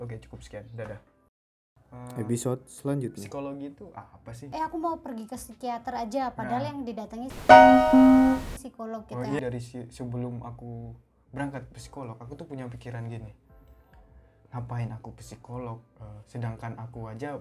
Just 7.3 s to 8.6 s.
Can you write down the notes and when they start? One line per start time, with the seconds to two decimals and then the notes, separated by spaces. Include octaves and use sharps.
7.49 C4 D#5 F#5 A#5
7.93 C4